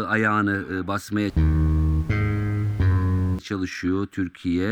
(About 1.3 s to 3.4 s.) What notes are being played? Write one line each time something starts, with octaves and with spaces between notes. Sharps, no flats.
D#2
G#2
F#2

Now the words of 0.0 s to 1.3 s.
ayağını e, basmaya